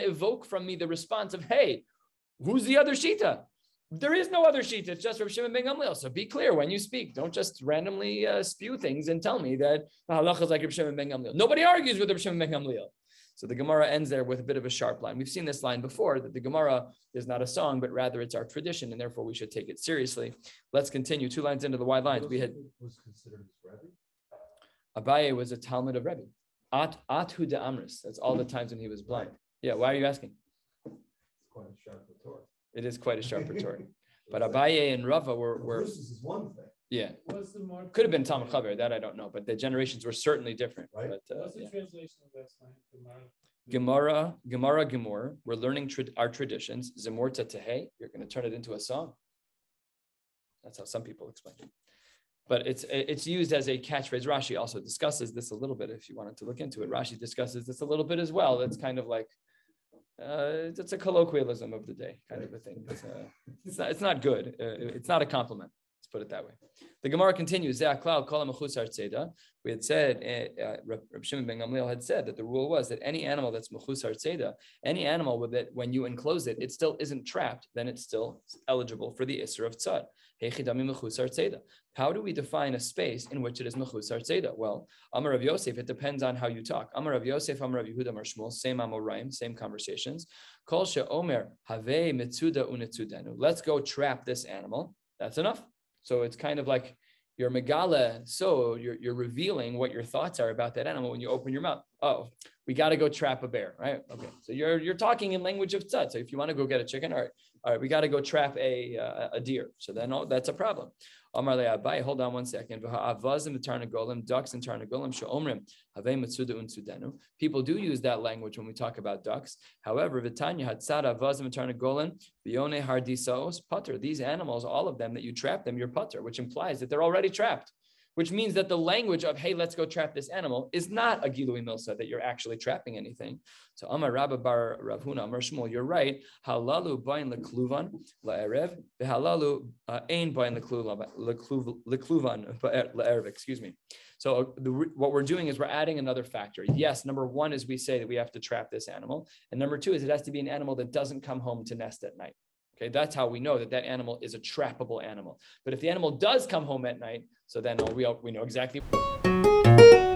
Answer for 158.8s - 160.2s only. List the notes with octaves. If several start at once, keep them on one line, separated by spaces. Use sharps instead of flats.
C#5
F#3
G#4
A#2
A#4
F#4